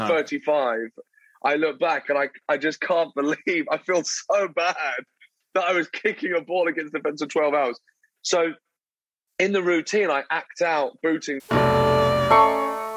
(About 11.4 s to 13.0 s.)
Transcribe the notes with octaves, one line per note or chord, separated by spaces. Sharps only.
F1 B1 C3 A4 D5
A3 C#4 D#5 A#5 C#6 C7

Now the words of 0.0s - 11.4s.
uh-huh. 35. I look back and I, I just can't believe I feel so bad that I was kicking a ball against the fence for 12 hours. So in the routine, I act out booting